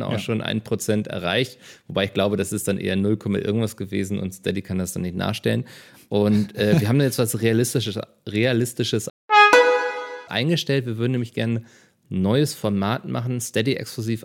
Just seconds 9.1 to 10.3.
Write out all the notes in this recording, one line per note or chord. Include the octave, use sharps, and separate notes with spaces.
G#4
B4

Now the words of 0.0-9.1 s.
auch ja. schon ein Prozent erreicht, wobei ich glaube, das ist dann eher 0, irgendwas gewesen und Steady kann das dann nicht nachstellen. Und äh, wir haben jetzt was Realistisches, Realistisches